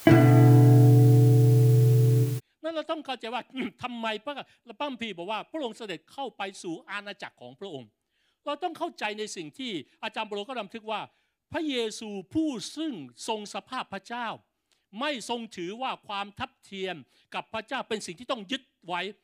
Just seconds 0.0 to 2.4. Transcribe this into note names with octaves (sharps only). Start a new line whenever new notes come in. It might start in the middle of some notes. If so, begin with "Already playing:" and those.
B2 D3 E4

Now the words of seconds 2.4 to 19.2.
นั้นเราต้องเข้าใจว่าทำไมพระพระคัมภีร์บอกว่า พระองค์เสด็จเข้าไปสู่อาณาจักรของพระองค์เราต้องเข้าใจในสิ่งที่อาจารย์บโรก็บันทึกว่าพระเยซูผู้ซึ่งทรงสภาพพระเจ้าไม่ทรงถือว่าความทับเทียมกับพระเจ้าเป็นสิ่งที่ต้องยึดไว้